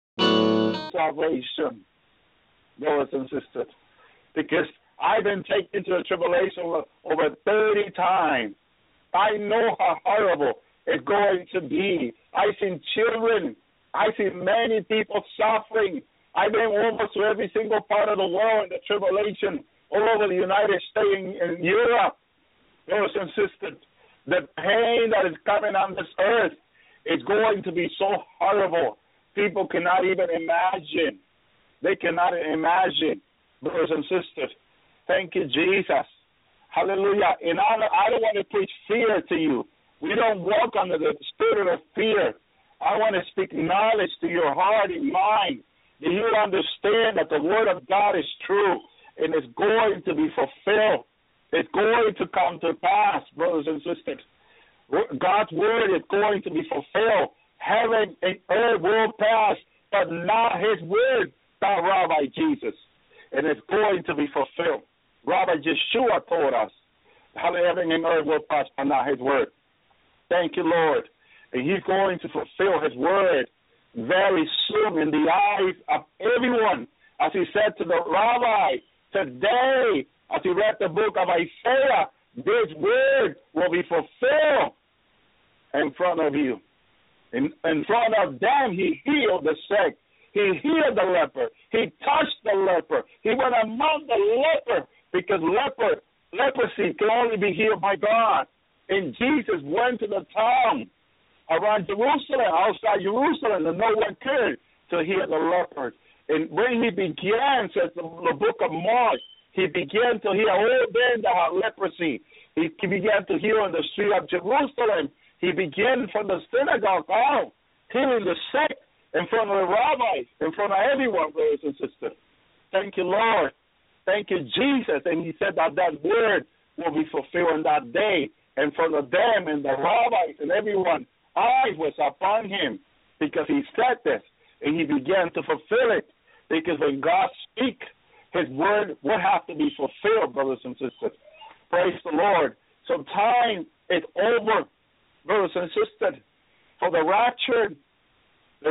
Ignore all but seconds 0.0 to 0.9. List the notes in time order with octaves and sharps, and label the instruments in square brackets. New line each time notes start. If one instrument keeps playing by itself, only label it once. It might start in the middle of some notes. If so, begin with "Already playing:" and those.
[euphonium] A2 [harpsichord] F#3 B3 D4 F#4 A4
[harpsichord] D#4